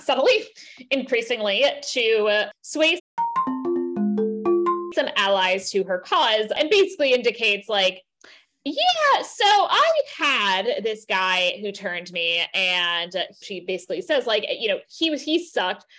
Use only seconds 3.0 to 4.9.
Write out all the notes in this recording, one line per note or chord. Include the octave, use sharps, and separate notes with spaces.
A#5
C6
C4
F4
C4
G#3
A4
F4
C6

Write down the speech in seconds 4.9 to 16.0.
some allies to her cause, and basically indicates like. Yeah, so I had this guy who turned me, and she basically says, like, you know, he was he sucked.